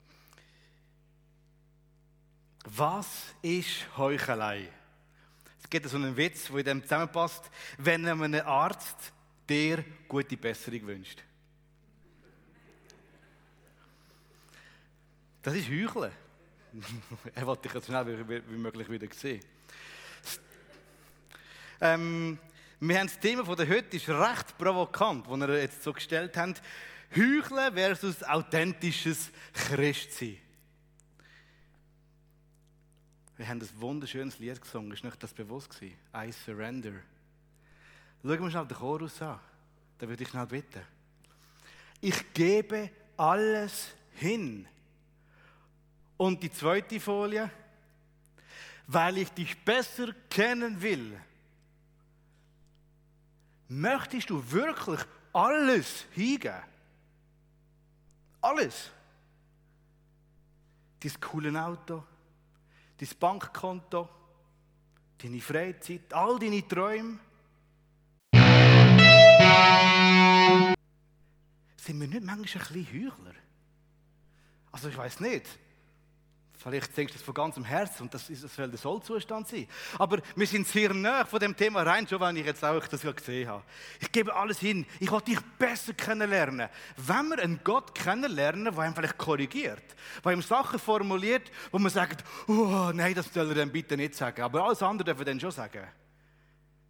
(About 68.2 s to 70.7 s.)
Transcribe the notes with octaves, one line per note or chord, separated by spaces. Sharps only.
B1
E5
F#3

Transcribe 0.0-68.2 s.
Was ist Heuchelei? Es gibt so einen Witz, der in dem zusammenpasst, wenn einem Arzt dir gute Besserung wünscht. Das ist Heucheln. er wollte dich so schnell wie, möglich wieder sehen. Ähm, wir haben das Thema von der heute ist recht provokant, das wir jetzt so gestellt haben. Heucheln versus authentisches Christsein. Wir haben ein wunderschönes Lied gesungen. Ist nicht das bewusst gewesen? I surrender. Schauen wir schnell den Chorus an. Da würde ich schnell bitten. Ich gebe alles hin und die zweite Folie, weil ich dich besser kennen will. Möchtest du wirklich alles hingeben? Alles. Dein cooles Auto, dein Bankkonto, deine Freizeit, all deine Träume.